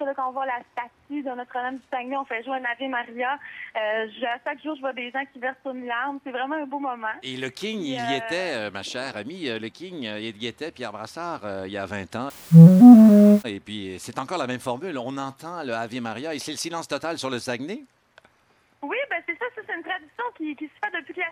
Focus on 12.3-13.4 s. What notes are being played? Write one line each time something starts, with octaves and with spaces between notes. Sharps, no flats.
E3
F#3
B3
A3
G#3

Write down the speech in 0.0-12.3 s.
C'est là qu'on voit la statue de Notre-Dame du Saguenay. On fait jouer un Ave Maria. Euh, je- à chaque jour, je vois des gens qui versent une larme. C'est vraiment un beau moment. Et le King, il y Euh, était, euh, ma chère amie, euh, le King, il y était, Pierre Brassard, euh, il y a 20 ans.